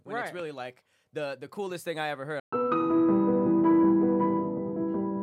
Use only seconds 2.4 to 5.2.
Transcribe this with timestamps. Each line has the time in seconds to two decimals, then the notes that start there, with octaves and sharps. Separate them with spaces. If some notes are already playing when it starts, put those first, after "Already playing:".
2.52 B3 E6
2.71 E3 D#6
2.90 E4
3.09 G3
3.27 B3
3.45 E3
3.64 E4 B5
3.83 G3
4.01 B3
4.20 E3 B5
4.38 E4
4.57 G3
4.76 E4
4.94 G3